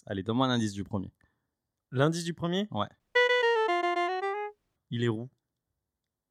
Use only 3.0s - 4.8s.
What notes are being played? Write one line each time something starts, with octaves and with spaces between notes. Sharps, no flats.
B4
B4
A#4
A4
F4
F4
F4
F#4
G4
G#4